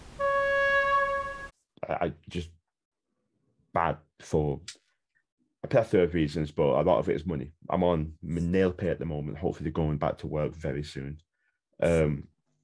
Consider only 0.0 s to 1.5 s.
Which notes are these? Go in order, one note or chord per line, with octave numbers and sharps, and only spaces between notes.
C#5